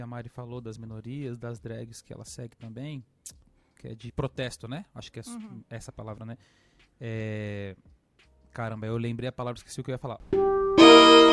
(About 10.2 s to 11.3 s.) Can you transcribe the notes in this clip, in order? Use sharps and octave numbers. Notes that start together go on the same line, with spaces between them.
G4
A#3 E4 A#4 D#5